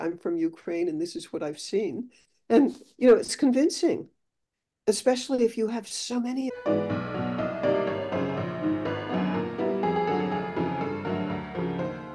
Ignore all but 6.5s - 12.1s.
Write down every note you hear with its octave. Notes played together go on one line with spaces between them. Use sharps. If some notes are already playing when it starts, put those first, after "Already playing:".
Already playing: B4
G#2 E3 G#3 B3 D5
B1
B2 F#3
C2 D#5
C3 D#3 G3 A#3 D5
G#1 C#5
F#2 C#3 C5
A#1
G#2 D#3
G#1 B4
F#2 D3 F#3 B3
A#2 A#4
G3 B3 E4
F2 G#4
G#4
D3 F#3 A4
A4
F1 G#4
F2 C#3 E3
G2 A4
D3 F#3 A3 A#4
D2
C#3 F3
D#2 C5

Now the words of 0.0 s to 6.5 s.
I'm from Ukraine and this is what I've seen. And you know it's convincing, especially if you have so many